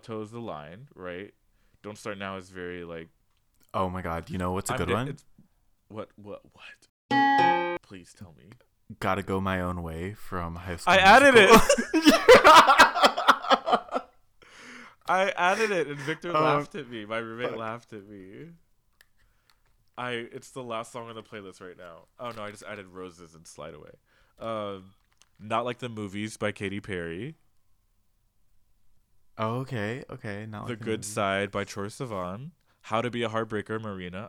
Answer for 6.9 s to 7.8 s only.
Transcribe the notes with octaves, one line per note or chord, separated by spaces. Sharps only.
C#4
F3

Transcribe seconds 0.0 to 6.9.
Toes the line, right? Don't start now is very like oh my god, you know what's a I'm good di- one? it's- what what what?